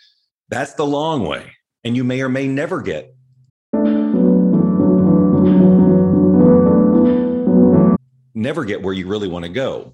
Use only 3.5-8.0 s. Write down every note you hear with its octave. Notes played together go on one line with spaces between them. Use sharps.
A3 D4
F#3 B3
E3 A3
D3 F#3
D3
E3
D3 F#3
F#3
E3
F#3
E3
D3 F#3
B3
E3 A3
A3 D4
B3 E4
F#3 B3
F#3
E3 A3